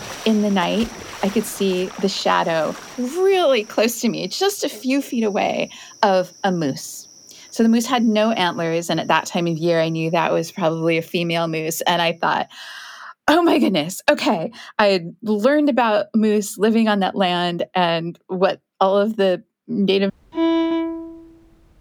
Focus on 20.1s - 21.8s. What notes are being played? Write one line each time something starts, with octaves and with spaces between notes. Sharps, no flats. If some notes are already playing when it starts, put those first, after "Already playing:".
E4